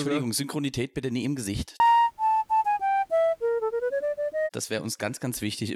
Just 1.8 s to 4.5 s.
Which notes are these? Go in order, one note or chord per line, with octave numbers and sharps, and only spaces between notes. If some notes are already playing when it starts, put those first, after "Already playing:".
Already playing: A#5
A5
A5
G#5
G5
E5
A#4
A4
A#4
B4
C#5
D5
D5
D#5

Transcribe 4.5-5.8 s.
Das wäre uns ganz, ganz wichtig.